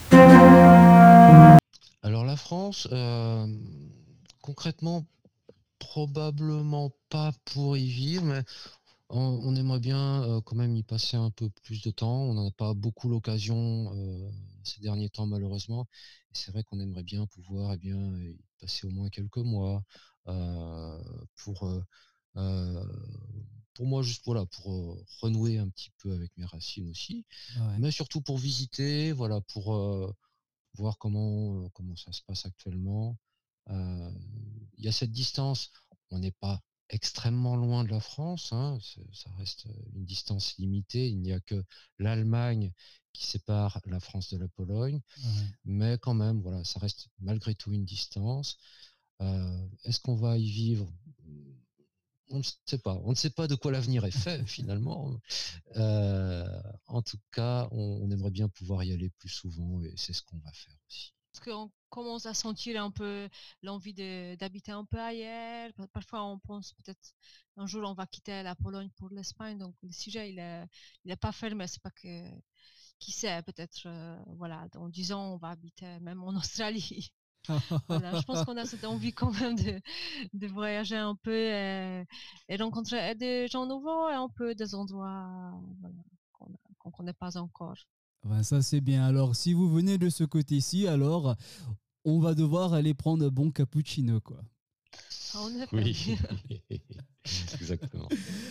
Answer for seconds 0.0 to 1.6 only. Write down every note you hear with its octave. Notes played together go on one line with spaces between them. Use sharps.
F3 C4
C4
A#3
D#3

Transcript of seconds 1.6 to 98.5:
Alors la France, euh, concrètement, probablement pas pour y vivre, mais on, aimerait bien euh, quand même y passer un peu plus de temps. On n'en a pas beaucoup l'occasion euh, ces derniers temps, malheureusement. Et c'est vrai qu'on aimerait bien pouvoir eh bien, y passer au moins quelques mois euh, pour, pour moi, juste voilà, pour renouer un petit peu avec mes racines aussi. Mais surtout pour visiter, voilà, pour voir comment, comment ça se passe actuellement. Euh, il y a cette distance, on n'est pas extrêmement loin de la France, hein, ça reste une distance limitée, il n'y a que l'Allemagne qui sépare la France de la Pologne, mais quand même, voilà, ça reste malgré tout une distance. Euh, est-ce qu'on va y vivre? On ne sait pas. On ne sait pas de quoi l'avenir est fait finalement. Euh, en tout cas, on, aimerait bien pouvoir y aller plus souvent et c'est ce qu'on va faire aussi. Parce commence à sentir un peu l'envie d'habiter un peu ailleurs. Parfois, on pense peut-être un jour on va quitter la Pologne pour l'Espagne. Donc, le sujet, il n'est il est pas fermé. C'est pas que, qui sait, peut-être, euh, voilà, dans 10 ans, on va habiter même en Australie. voilà, je pense qu'on a cette envie quand même de, de voyager un peu et, rencontrer des gens nouveaux et un peu des endroits qu'on ne connaît pas encore. Ben ça c'est bien. Alors si vous venez de ce côté-ci, alors on va devoir aller prendre un bon cappuccino quoi. Ah, oui, exactement.